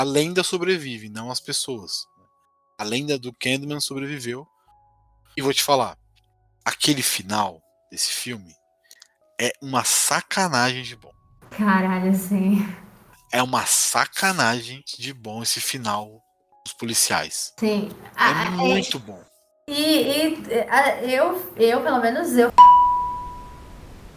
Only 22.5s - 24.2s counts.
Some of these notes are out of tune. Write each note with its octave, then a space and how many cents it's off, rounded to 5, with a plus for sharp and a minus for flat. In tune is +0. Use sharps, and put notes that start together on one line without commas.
B5 -10